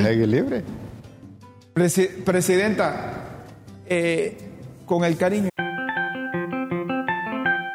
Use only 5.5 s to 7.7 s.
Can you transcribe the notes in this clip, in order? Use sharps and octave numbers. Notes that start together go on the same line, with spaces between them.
F3 G5
C4
A5
F3 G5
C4
F3
C4
F3
C4
F3 A5
A3
C4
F3 G5